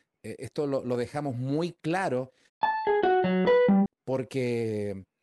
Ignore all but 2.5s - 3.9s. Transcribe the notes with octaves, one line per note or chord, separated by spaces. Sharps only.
A5
G#4
F#4
F#3
B4
G3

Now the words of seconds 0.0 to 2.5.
esto lo, lo, dejamos muy claro